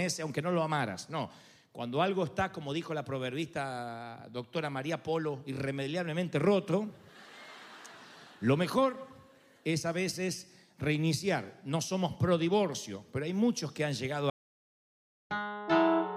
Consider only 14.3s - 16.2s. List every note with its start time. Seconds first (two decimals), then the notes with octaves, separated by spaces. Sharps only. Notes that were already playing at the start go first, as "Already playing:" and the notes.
15.31 G#3
15.69 F#3 G#3 E4 A4